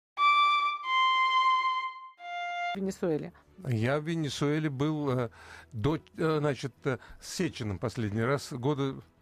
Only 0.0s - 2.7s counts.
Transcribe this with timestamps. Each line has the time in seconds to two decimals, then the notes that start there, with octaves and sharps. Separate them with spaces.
0.19 D6
0.86 C6
2.22 F5